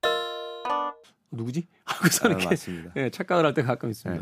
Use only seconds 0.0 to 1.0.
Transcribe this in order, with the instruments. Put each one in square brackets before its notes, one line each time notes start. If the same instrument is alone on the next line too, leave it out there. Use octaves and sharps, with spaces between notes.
[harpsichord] F4 [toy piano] A#4 D#5
[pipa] B3 D4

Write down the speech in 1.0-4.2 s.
누구지? 하고서 아, 이렇게 네, 착각을 할 때가 가끔 있습니다.